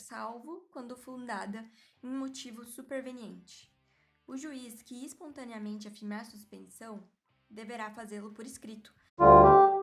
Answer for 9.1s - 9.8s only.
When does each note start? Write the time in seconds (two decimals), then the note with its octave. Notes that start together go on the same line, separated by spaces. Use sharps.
9.20 D2 D3 G3 F4
9.43 G4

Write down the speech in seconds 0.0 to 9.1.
salvo quando fundada em motivo superveniente. O juiz que espontaneamente afirmar suspensão deverá fazê-lo por escrito,